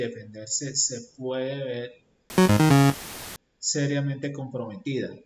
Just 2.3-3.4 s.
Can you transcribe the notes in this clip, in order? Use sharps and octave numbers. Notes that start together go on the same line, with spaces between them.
F#3
G#2
D#3
C#3